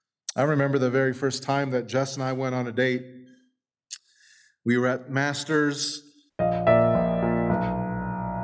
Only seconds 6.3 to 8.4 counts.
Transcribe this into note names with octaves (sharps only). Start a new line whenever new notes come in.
A#1 D#5 F5
A#2 D5 E5
A#1
A#2
B1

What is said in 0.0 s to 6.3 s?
I remember the very first time that Jess and I went on a date. We were at Masters,